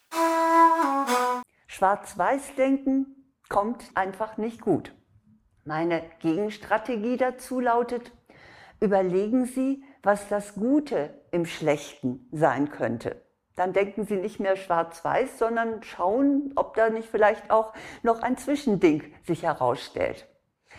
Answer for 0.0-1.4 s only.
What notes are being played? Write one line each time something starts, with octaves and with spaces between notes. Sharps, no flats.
E4
C#4
B3